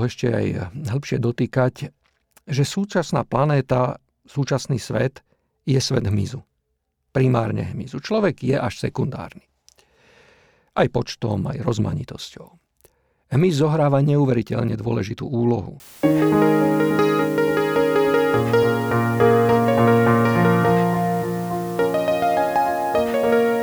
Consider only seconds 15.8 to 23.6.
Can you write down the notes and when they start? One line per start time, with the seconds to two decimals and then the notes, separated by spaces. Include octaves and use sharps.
16.03 D#3 C#5
16.22 G#4
16.32 G#3
16.42 A#4
16.61 C#4
16.80 A#4
16.90 G#3
16.99 G#4
17.19 C#4 A#4
17.38 A#4
17.47 C#4
17.57 G#4
17.76 C#4 A#4
17.96 G#4
18.05 C#4
18.14 A#4
18.34 A#2 G#4
18.53 A#4
18.62 A#2
18.91 A#2 A#4
19.20 A#3 G#4
19.49 A#3 A#4
19.68 C#5
19.77 A#2
19.88 A#4
20.06 A#2
20.25 A#4
20.35 F3
20.45 A#4
20.64 F3 A#4
20.93 F4
21.22 F3
21.50 F4
21.79 C#4 A#4
21.94 D#5
22.08 F4 D#5
22.22 F5
22.37 C#4 G#5
22.56 G#5
22.66 F4
22.94 A#3 D#5
23.14 C#5
23.23 A#3
23.32 A#4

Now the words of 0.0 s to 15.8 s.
ešte aj hĺbšie dotýkať, že súčasná planéta, súčasný svet je svet hmyzu. Primárne hmyzu. Človek je až sekundárny. Aj počtom, aj rozmanitosťou. Hmyz zohráva neuveriteľne dôležitú úlohu